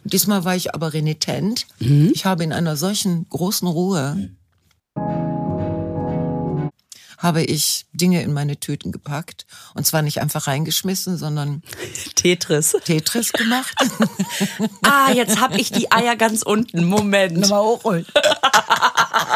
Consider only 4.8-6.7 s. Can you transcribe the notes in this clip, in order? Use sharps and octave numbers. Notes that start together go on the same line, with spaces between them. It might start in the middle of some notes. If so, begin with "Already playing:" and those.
E2 C#3 E3 G#3 G#5
G#1 F#2 E3 G#3
E2 C#3 E3 G#3 G#5
D3 F#3